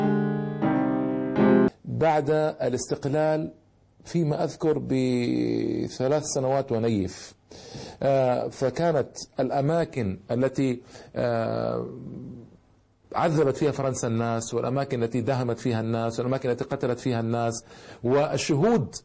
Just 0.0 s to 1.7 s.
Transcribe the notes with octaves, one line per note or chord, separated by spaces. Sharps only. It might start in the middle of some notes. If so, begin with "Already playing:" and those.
Already playing: D3 G#3 G4
C3 D#3 G3 D#4
C3 F3 G#3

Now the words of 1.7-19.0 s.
بعد الاستقلال فيما أذكر بثلاث سنوات ونيف. آه، فكانت الأماكن التي آه، عذبت فيها فرنسا الناس والأماكن التي داهمت فيها الناس والأماكن التي قتلت فيها الناس والشهود